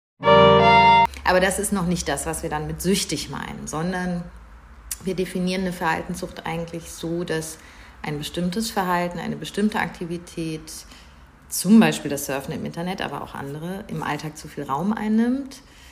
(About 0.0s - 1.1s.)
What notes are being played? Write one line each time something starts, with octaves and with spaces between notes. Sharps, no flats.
F2 D3 G3 A#4 D5
F5 A#5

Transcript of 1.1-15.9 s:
Aber das ist noch nicht das, was wir dann mit süchtig meinen, sondern wir definieren eine Verhaltenssucht eigentlich so, dass ein bestimmtes Verhalten, eine bestimmte Aktivität, zum Beispiel das Surfen im Internet, aber auch andere, im Alltag zu viel Raum einnimmt,